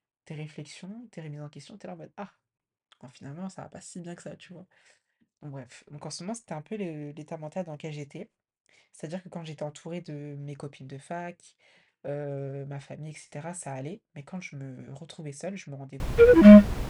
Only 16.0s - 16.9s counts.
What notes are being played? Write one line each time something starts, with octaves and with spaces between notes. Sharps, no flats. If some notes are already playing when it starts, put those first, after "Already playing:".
A#4
B4
E4
G#3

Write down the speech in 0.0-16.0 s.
tes réflexions, tes remises en question, tu es là en mode: «Ah, finalement, ça va pas si bien que ça», tu vois? Donc bref, donc en ce moment, c'était un peu l'état mental dans lequel j'étais. C'est-à-dire que quand j'étais entourée de mes copines de fac, ma famille et cetera, ça allait, mais quand je me retrouvais seule, je me rendais